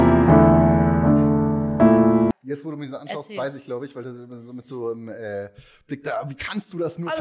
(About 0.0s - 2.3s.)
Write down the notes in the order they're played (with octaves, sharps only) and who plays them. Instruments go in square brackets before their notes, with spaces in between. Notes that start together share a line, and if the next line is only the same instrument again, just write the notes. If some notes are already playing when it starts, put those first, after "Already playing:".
Already playing: [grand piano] E2 C3 F3 A#3 E4
E2 D3 A3 E4
D3 A3 D4
A#2 A3 E4